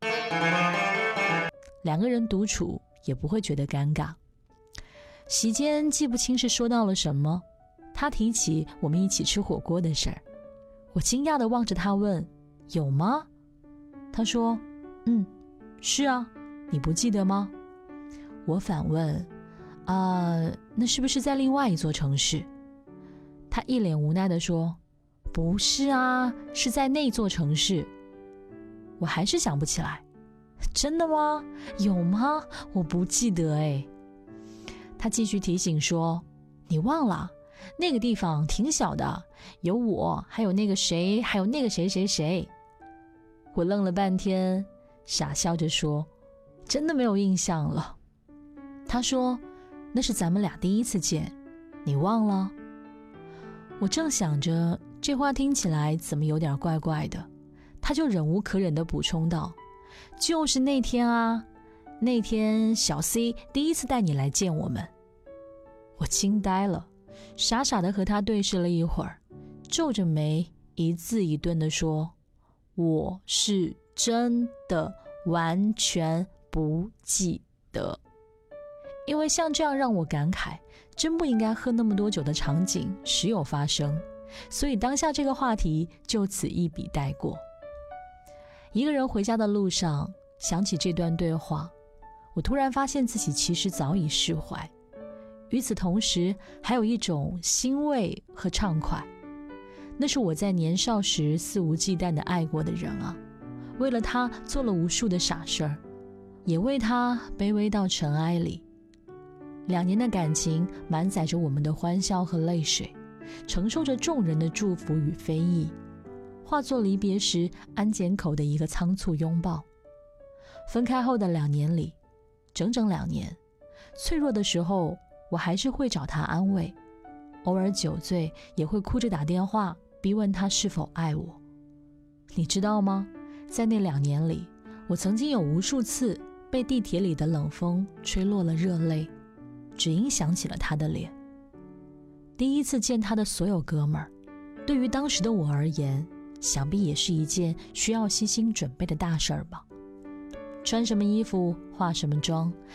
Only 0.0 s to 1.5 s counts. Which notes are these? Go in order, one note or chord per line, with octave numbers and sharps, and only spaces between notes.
A3
A#3
E3
E3
F3
G3
A3
G3
E3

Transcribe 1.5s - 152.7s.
两个人独处也不会觉得尴尬。席间记不清是说到了什么，他提起我们一起吃火锅的事儿，我惊讶地望着他问：“有吗？”他说：“嗯，是啊，你不记得吗？”我反问：“啊，那是不是在另外一座城市？”他一脸无奈地说：“不是啊，是在那座城市。”我还是想不起来，真的吗？有吗？我不记得哎。他继续提醒说：“你忘了，那个地方挺小的，有我，还有那个谁，还有那个谁谁谁。”我愣了半天，傻笑着说：“真的没有印象了。”他说：“那是咱们俩第一次见，你忘了？”我正想着这话听起来怎么有点怪怪的，他就忍无可忍地补充道：“就是那天啊，那天小 C 第一次带你来见我们。” 我惊呆了，傻傻地和他对视了一会儿，皱着眉一字一顿地说：“我是真的完全不记得。”因为像这样让我感慨，真不应该喝那么多酒的场景时有发生，所以当下这个话题就此一笔带过。一个人回家的路上，想起这段对话，我突然发现自己其实早已释怀。与此同时，还有一种欣慰和畅快，那是我在年少时肆无忌惮的爱过的人啊，为了他做了无数的傻事儿，也为他卑微到尘埃里。两年的感情满载着我们的欢笑和泪水，承受着众人的祝福与非议，化作离别时安检口的一个仓促拥抱。分开后的两年里，整整两年，脆弱的时候我还是会找他安慰，偶尔酒醉也会哭着打电话逼问他是否爱我。你知道吗？在那两年里，我曾经有无数次被地铁里的冷风吹落了热泪。只因想起了他的脸。第一次见他的所有哥们儿，对于当时的我而言，想必也是一件需要细心准备的大事儿吧。穿什么衣服，化什么妆，